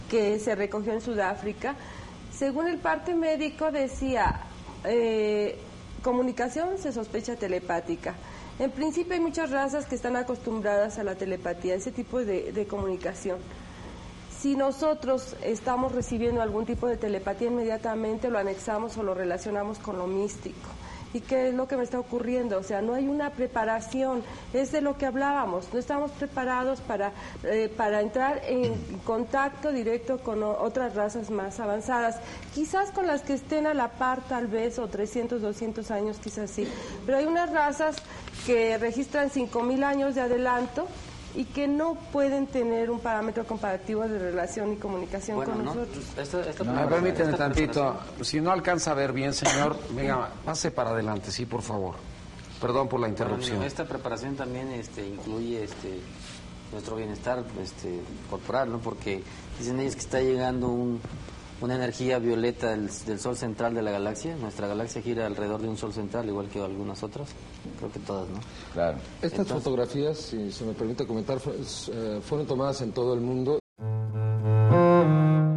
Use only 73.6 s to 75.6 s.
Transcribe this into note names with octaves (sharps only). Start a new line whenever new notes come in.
A2
A2
A2
F3
D#3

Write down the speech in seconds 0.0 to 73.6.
que se recogió en Sudáfrica, según el parte médico decía, eh, comunicación se sospecha telepática. En principio hay muchas razas que están acostumbradas a la telepatía, ese tipo de, de comunicación. Si nosotros estamos recibiendo algún tipo de telepatía, inmediatamente lo anexamos o lo relacionamos con lo místico. ¿Y qué es lo que me está ocurriendo? O sea, no hay una preparación, es de lo que hablábamos, no estamos preparados para, eh, para entrar en contacto directo con otras razas más avanzadas, quizás con las que estén a la par tal vez, o 300, 200 años quizás sí, pero hay unas razas que registran 5.000 años de adelanto y que no pueden tener un parámetro comparativo de relación y comunicación Bueno, con no, nosotros. esta, esta Me preparación- permíteme esta tantito. Si no alcanza a ver bien, señor, venga, pase para adelante, sí, por favor. Perdón por la interrupción. Bueno, esta preparación también este, incluye este, nuestro bienestar este, corporal, ¿no? Porque dicen ellos que está llegando un- una energía violeta del, del sol central de la galaxia. Nuestra galaxia gira alrededor de un sol central, igual que algunas otras. Creo que todas, ¿no? Claro. Estas Entonces- fotografías, si se me permite comentar, eh, fueron tomadas en todo el mundo